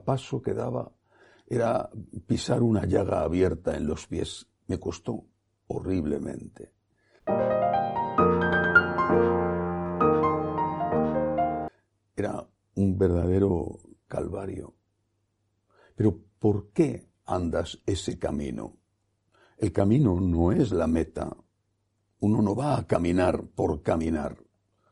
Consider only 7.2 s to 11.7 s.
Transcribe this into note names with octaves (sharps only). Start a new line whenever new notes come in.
A#2 G3 A#3 D#5
C5
D#5
F5
G5
A#5
F2 F3 A#3 D#6
G6
G6
G6
F6
C6
F2 F3 A#3
F2 D#3 A#3 D#6
C6
A#5
F5
D#2 D#3 A#3 D#5
C5
F5